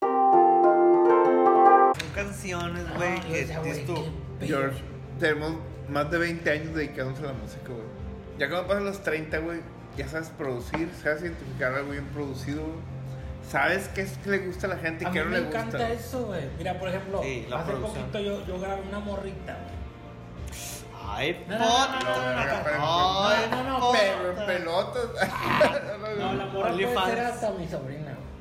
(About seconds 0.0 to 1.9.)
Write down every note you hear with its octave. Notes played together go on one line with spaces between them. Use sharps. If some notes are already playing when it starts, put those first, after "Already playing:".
C4 G4 A#4
F3 F4 A4
D#4 F4
F3
A4 A#4 C5
C4 A4 C5
G4
A3
G4 A#4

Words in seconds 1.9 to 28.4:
canciones, Ah, güey, yo que dices tú. George, tenemos más de 20 años dedicándonos a la música, güey. Ya cuando pasan los 30, güey, ya sabes producir, sabes identificar algo bien producido, güey. Sabes qué es que le gusta a la gente y A qué mí no me le gusta. encanta eso, güey. Mira, por ejemplo, Sí, hace producción. poquito yo, yo grabé una morrita, güey. Ay, No, no, no, no. Pero en pelotas. No, la morra puede ser hasta mi sobrina,